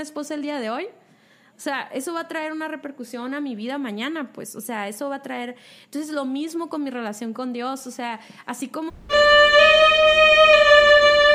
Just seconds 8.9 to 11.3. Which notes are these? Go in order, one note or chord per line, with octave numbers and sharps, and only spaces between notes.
D5
D#5
D#5
D5
D5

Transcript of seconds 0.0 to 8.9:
esposa el día de hoy, o sea, eso va a traer una repercusión a mi vida mañana, pues, o sea, eso va a traer... Entonces, lo mismo con mi relación con Dios, o sea, así como